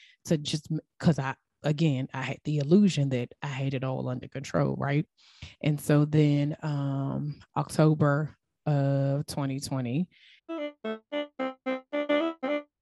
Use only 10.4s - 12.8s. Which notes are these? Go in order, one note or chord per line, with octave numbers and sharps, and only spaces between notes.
E4
D4
A3
D4
C4
C4
D4
D4
E4
C4
D4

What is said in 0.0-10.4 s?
to just because I again I had the illusion that I had it all under control, right? And so then um October of 2020,